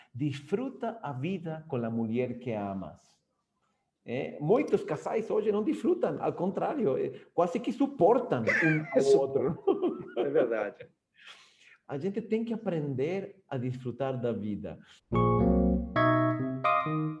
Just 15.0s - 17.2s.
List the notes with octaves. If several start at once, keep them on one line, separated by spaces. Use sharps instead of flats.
G#1 A#2 F3 G#4 C#6
C2 F#3 A#3 C4
B2 D#4 D#5 E5 C#6 G#6
C3
D#5 F5 C6 D6 D#6
D#3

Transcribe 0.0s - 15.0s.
Disfruta a vida con la mujer que amas. É, muitos casais hoje não desfrutam, ao contrário, é, quase que suportam um ao outro. É verdade. A gente tem que aprender a desfrutar da vida.